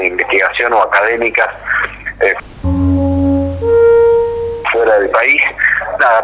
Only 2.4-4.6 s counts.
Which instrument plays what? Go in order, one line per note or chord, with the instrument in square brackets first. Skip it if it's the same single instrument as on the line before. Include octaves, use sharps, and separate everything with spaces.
[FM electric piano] F2 [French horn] C#4
[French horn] C#4
A#4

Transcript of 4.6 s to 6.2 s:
fuera del país. Nada,